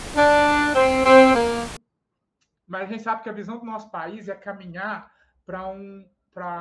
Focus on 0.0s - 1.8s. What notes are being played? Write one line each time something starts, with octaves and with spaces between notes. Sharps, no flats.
D4
C4
C4
A#3